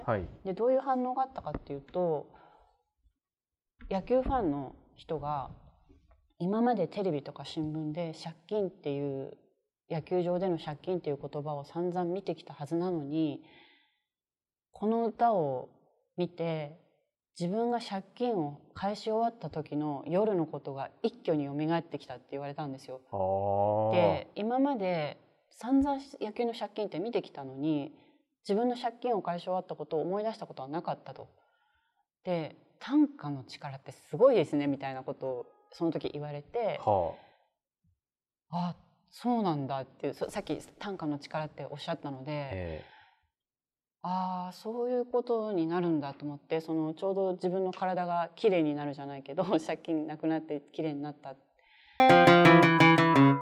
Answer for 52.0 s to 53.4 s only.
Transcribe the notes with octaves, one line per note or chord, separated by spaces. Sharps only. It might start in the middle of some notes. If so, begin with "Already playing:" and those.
Already playing: C4
F3
F3
E3
E3
E3
E3
C#3